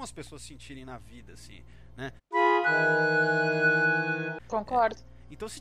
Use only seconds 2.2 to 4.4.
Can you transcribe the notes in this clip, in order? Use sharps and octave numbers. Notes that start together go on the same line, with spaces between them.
F4 G#4 B5
D#3 E3 G#5 F#6